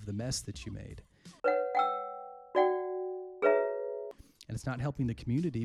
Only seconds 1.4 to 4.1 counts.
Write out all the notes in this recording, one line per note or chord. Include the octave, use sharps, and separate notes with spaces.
B4 C#5 F#5
F#5 G5 E6
F#4 D5 F#5 G5
G#4 B4 C#5 E5 A#5